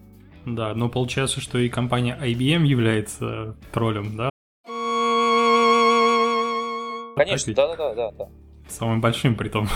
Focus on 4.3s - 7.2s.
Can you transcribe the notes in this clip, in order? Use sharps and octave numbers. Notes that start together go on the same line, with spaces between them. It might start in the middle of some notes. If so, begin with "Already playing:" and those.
A#3 C#6